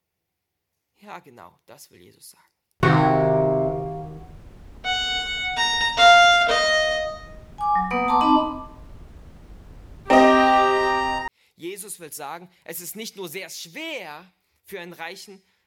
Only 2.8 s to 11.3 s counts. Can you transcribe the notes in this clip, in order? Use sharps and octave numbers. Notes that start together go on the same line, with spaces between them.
C3 D#3 A#3 F#4 G4
F#5
A#5
F5
D#5
G#5 D6
F#3
A#3 B3 B4 F#5 D#6
A5 A#5 C6 D6
C4 D#4 D#5 A5 B5 D6
C4 G4 D#5 A#5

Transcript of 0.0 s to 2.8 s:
Ja, genau, das will Jesus sagen.